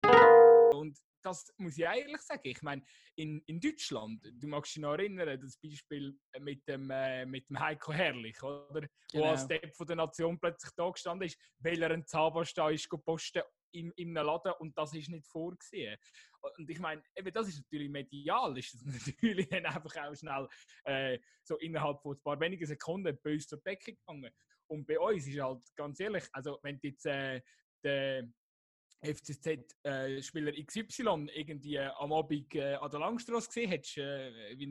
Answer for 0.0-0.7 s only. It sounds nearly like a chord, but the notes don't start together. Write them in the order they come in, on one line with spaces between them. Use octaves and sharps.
G#4 B3 A#4 B4 F4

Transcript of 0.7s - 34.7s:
Und das muss ich ehrlich sagen. Ich meine, in, in Deutschland, du magst dich noch erinnern, das Beispiel mit dem, äh, mit dem Heiko Herrlich, oder? Genau. Wo als Depp von der Nation plötzlich da gestanden ist, weil er einen Zahnpasta ist posten in, in einem Laden und das ist nicht vorgesehen. Und ich meine, das ist natürlich medial, ist das natürlich dann einfach auch schnell äh, so innerhalb von ein paar wenigen Sekunden böse zur Decke gegangen. Und bei uns ist halt ganz ehrlich, also wenn jetzt äh, den FCZ-Spieler äh, XY irgendwie äh, am Abend äh, an der Langstrasse gesehen hättest, äh, wie